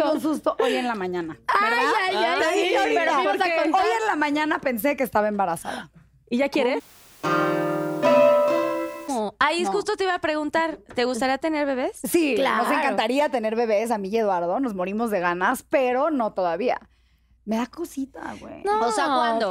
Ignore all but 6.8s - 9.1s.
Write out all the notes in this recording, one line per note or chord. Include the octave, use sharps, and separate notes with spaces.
D#3 F3 G3
B3 C4 D5 E5 B5
E4 C5